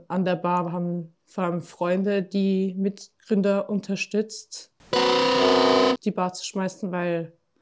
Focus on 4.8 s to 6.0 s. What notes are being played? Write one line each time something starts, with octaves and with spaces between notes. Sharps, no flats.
F#3 C4 B4
F#2